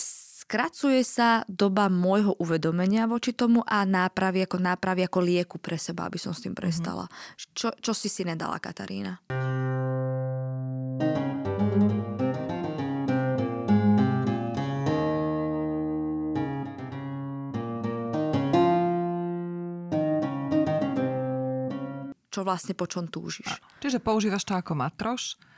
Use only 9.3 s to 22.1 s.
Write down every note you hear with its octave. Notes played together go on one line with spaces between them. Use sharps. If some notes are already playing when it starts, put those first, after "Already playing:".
Already playing: C3 C4
D#3 D#4
C#3 C#4
G2 G3
G#2 G#3
G3
G#3
A#2 A#3
C3 C4
D#3 D#4
F3 F4
D#3 D#4
C#3 C#4
C3 C4
A#2 A#3
G#2 G#3
C3
A#2
C#3
D#2 D#3
C#3
C#3
C3
C#3
A#2 A#3
A#2 A#3
D#3 D#4
C#3 C#4
F3 F4
D#3 D#4
C#3 C#4
D#3 D#4
D#3 D#4
C#3 C#4
C3 C4
C#3 C#4